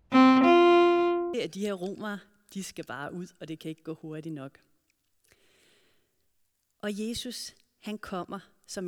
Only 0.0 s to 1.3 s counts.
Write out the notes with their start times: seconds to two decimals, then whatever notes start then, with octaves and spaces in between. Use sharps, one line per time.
0.12 C4
0.44 F4